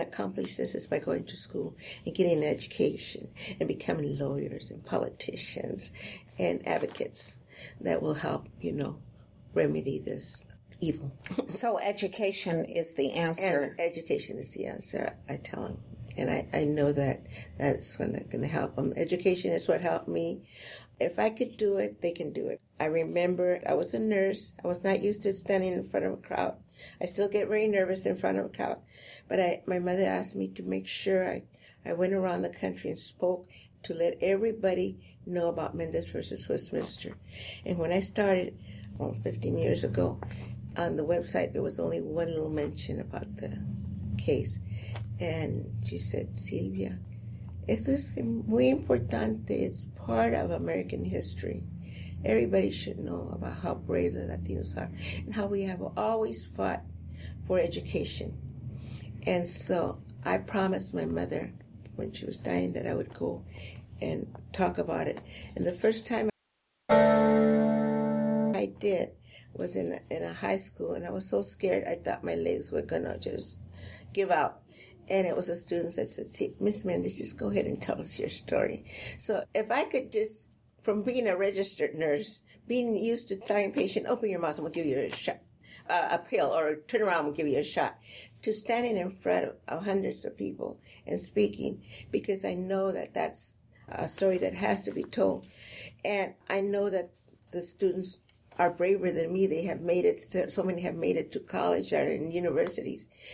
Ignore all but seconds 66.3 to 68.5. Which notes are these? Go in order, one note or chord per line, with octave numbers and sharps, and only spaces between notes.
D2 D3 A3 A#4